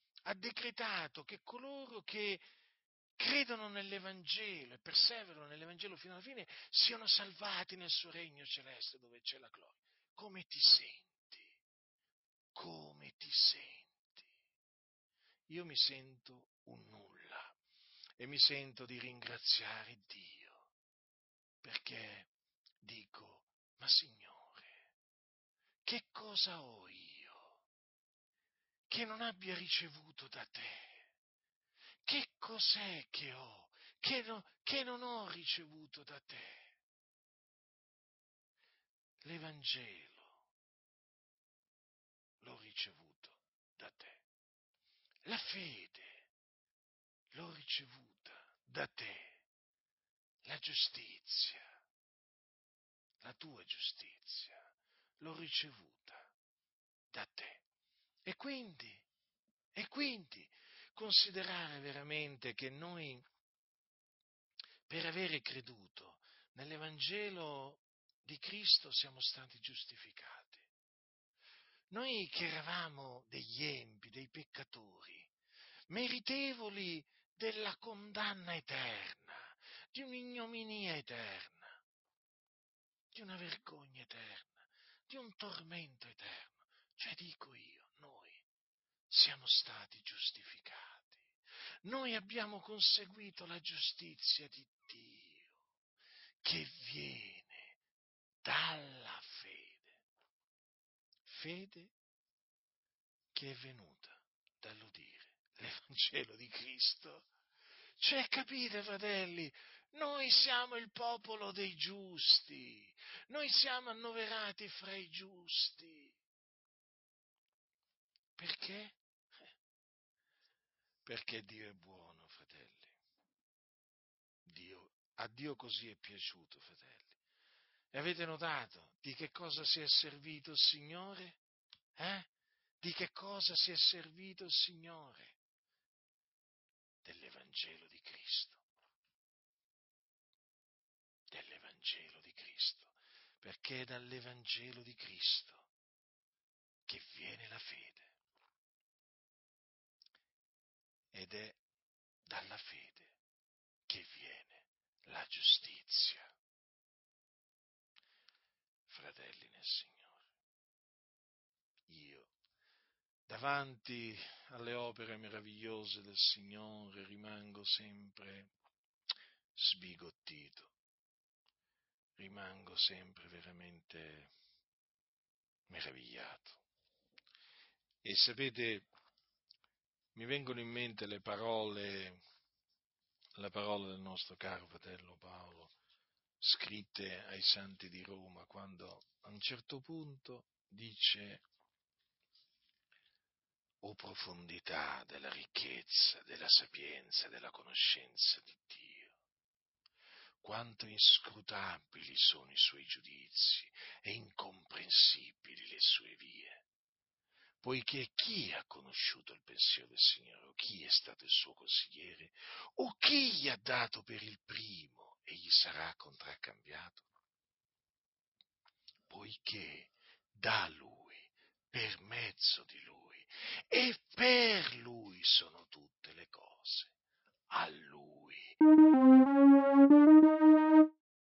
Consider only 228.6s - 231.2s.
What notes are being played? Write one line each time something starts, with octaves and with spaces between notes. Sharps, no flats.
D#4
D#4
C4
C#4
D4
D#4
D#4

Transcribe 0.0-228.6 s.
ha decretato che coloro che credono nell'Evangelo e perseverano nell'Evangelo fino alla fine siano salvati nel suo regno celeste dove c'è la gloria. Come ti senti? come ti senti? Io mi sento un nulla e mi sento di ringraziare Dio perché dico, ma Signore, che cosa ho io che non abbia ricevuto da te? Che cos'è che ho che, no, che non ho ricevuto da te? L'Evangelo l'ho ricevuto da te. La fede l'ho ricevuta da te. La giustizia, la tua giustizia, l'ho ricevuta da te. E quindi, e quindi considerare veramente che noi, per avere creduto nell'Evangelo di Cristo, siamo stati giustificati. Noi che eravamo degli empi, dei peccatori, meritevoli della condanna eterna, di un'ignominia eterna, di una vergogna eterna, di un tormento eterno. Cioè dico io, noi siamo stati giustificati. Noi abbiamo conseguito la giustizia di Dio che viene dalla fede fede che è venuta dall'udire l'Evangelo di Cristo. Cioè, capite, fratelli, noi siamo il popolo dei giusti, noi siamo annoverati fra i giusti. Perché? Perché Dio è buono, fratelli. Dio, a Dio così è piaciuto, fratelli, e avete notato di che cosa si è servito il Signore? Eh? Di che cosa si è servito il Signore? Dell'Evangelo di Cristo. Dell'Evangelo di Cristo. Perché è dall'Evangelo di Cristo che viene la fede. Ed è dalla fede che viene la giustizia fratelli nel Signore. Io, davanti alle opere meravigliose del Signore, rimango sempre sbigottito, rimango sempre veramente meravigliato. E sapete, mi vengono in mente le parole, le parole del nostro caro fratello Paolo, scritte ai santi di Roma, quando a un certo punto dice o profondità della ricchezza, della sapienza, della conoscenza di Dio. Quanto inscrutabili sono i suoi giudizi e incomprensibili le sue vie. Poiché chi ha conosciuto il pensiero del Signore, o chi è stato il suo consigliere, o chi gli ha dato per il primo e gli sarà contraccambiato? Poiché da Lui, per mezzo di Lui e per Lui sono tutte le cose. A Lui